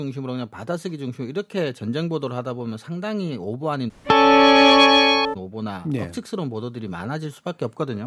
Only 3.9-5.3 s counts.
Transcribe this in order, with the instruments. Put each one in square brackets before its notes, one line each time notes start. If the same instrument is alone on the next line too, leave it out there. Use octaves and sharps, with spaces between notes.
[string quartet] C#4 D5 [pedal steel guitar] A4 [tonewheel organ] G#5 C#6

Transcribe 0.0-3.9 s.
중심으로 그냥 받아쓰기 중심으로 이렇게 전쟁 보도를 하다 보면 상당히 오보 아닌